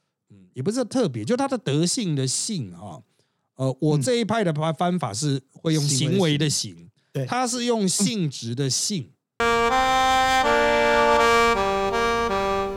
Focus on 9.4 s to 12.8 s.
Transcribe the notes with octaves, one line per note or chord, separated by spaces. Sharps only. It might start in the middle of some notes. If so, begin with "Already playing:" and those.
Already playing: A#3
C4
A#3 D4
A#3
G3
A#3
G3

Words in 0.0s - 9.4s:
嗯，也不是特别，就它的德性的性哈，呃，我这一派的方方法是会用行为的行，对，他是用性质的性，